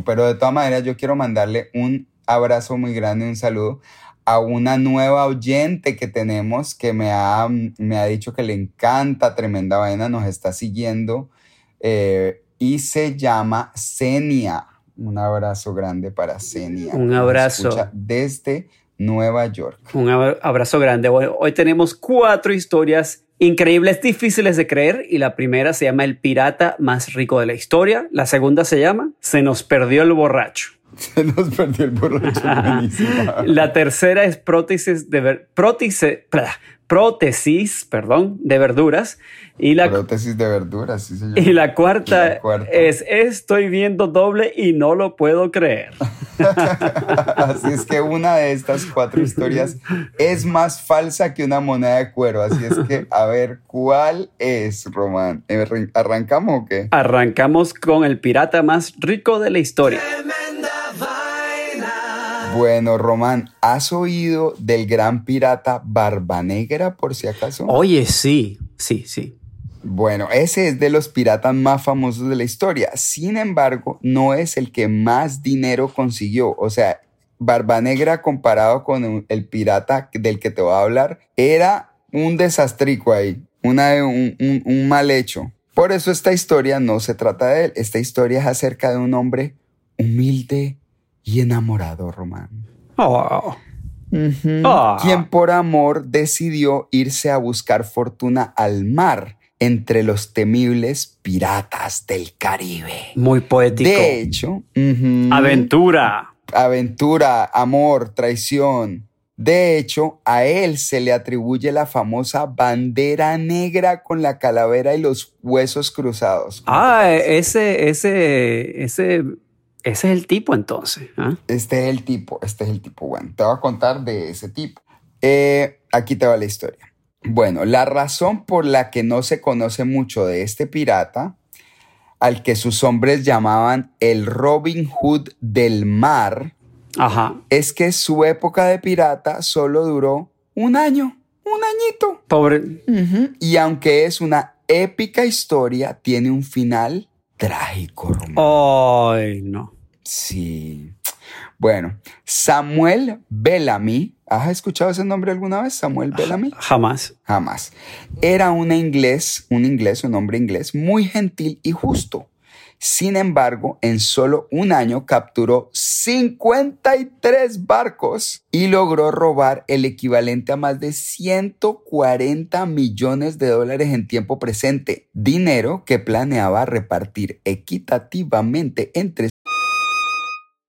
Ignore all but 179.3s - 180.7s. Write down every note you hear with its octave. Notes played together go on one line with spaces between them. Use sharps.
D#6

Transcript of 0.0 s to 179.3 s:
Pero de todas maneras, yo quiero mandarle un abrazo muy grande, un saludo a una nueva oyente que tenemos que me ha, me ha dicho que le encanta Tremenda Vaina, nos está siguiendo eh, y se llama Senia. Un abrazo grande para Senia. Un abrazo. Desde Nueva York. Un abra- abrazo grande. Hoy, hoy tenemos cuatro historias increíbles, difíciles de creer. Y la primera se llama El pirata más rico de la historia. La segunda se llama Se nos perdió el borracho. Se nos perdió el borracho. La tercera es prótesis de ver- prótese- pra- prótesis, perdón, de verduras. Y la, Prótesis de verduras, sí señor. y la cuarta Y la cuarta. es Estoy viendo doble y no lo puedo creer. Así es que una de estas cuatro historias es más falsa que una moneda de cuero. Así es que, a ver, ¿cuál es, Román? ¿Arran- ¿Arrancamos o qué? Arrancamos con el pirata más rico de la historia. Bueno, Román, ¿has oído del gran pirata Barba Negra, por si acaso? Oye, sí, sí, sí. Bueno, ese es de los piratas más famosos de la historia. Sin embargo, no es el que más dinero consiguió. O sea, Barba Negra comparado con el pirata del que te voy a hablar, era un desastrico ahí, una, un, un- un mal hecho. Por eso esta historia no se trata de él. Esta historia es acerca de un hombre humilde y enamorado, Román. Oh. Ah. Quien por amor decidió irse a buscar fortuna al mar entre los temibles piratas del Caribe. muy poético. De hecho, Aventura. aventura, amor, traición. De hecho, a él se le atribuye la famosa bandera negra con la calavera y los huesos cruzados. Ah, ese, ese, ese, ese es el tipo entonces. ¿ah? Este es el tipo, este es el tipo. Bueno, te voy a contar de ese tipo. Eh, aquí te va la historia. Bueno, la razón por la que no se conoce mucho de este pirata, al que sus hombres llamaban el Robin Hood del mar, Ajá. es que su época de pirata solo duró un año, un añito. Pobre. Y aunque es una épica historia, tiene un final trágico. Ay, no. Sí. Bueno, Samuel Bellamy. ¿Has escuchado ese nombre alguna vez? Samuel Bellamy. Jamás. Jamás. Era un inglés, un inglés, un hombre inglés muy gentil y justo. Sin embargo, en solo un año capturó 53 barcos y logró robar el equivalente a más de 140 millones de dólares en tiempo presente, dinero que planeaba repartir equitativamente entre